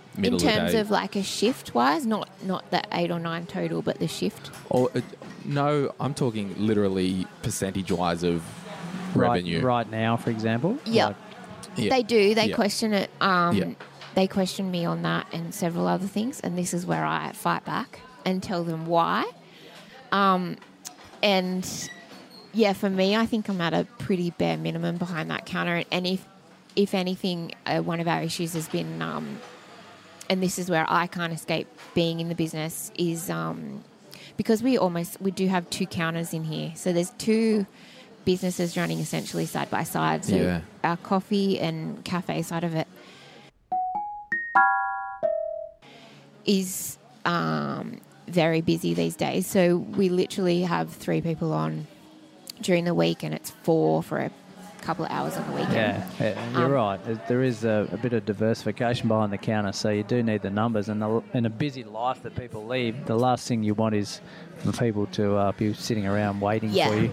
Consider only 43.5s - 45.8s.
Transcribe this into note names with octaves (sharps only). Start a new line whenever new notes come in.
F#5
G#5
A#6
G5 B5 C#6 F6 G#6
D#5 E5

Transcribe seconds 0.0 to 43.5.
In terms of day. of like a shift wise, not not the eight or nine total, but the shift. or uh, no, I'm talking literally percentage wise of revenue. Right, right now, for example. Yeah. Like, Yeah. They do. They Yeah. question it. Um, Yeah. They question me on that and several other things, and this is where I fight back and tell them why. Um, and yeah, for me, I think I'm at a pretty bare minimum behind that counter. And if if anything, uh, one of our issues has been, um, and this is where I can't escape being in the business, is um, because we almost we do have two counters in here. So there's two businesses running essentially side by side. So Yeah. our coffee and cafe side of it